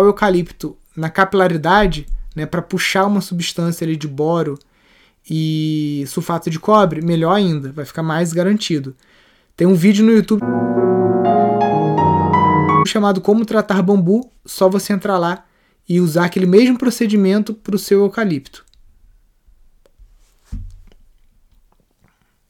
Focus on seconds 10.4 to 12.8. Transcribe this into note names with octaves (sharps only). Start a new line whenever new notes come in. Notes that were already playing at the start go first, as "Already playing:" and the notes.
Already playing: A#2 F#3 B3
A#2
F#3
A#2
G#3 F5
G#3
G#5
D#3
F#2 A#5
G#3
B5
D#3
G#3 C#6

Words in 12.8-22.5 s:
chamado Como Tratar Bambu, só você entrar lá e usar aquele mesmo procedimento para o seu eucalipto.